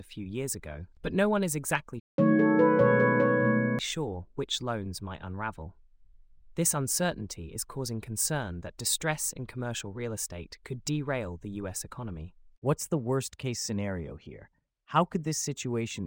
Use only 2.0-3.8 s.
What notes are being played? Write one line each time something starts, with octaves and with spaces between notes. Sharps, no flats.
D#3 F#3 A3 C#5
A4
B4
B2 G#3 C#5
B4
C#5
B2 A3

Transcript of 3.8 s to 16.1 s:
sure which loans might unravel. This uncertainty is causing concern that distress in commercial real estate could derail the US economy. What's the worst case scenario here? How could this situation